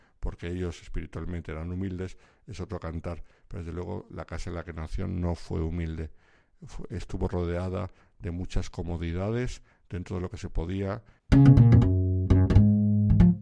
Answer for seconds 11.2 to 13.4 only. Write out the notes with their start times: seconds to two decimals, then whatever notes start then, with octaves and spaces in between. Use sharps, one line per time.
11.32 C#3
11.45 B2
11.57 A#2
11.72 F2
11.82 F#2
12.30 F#2
12.50 F#2
12.55 G#2
13.10 D#3
13.20 F3